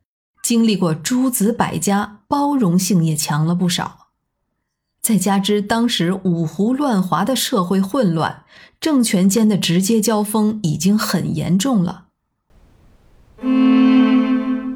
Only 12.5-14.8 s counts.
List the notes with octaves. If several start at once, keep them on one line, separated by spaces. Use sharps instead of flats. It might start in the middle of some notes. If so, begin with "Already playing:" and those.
A3 C4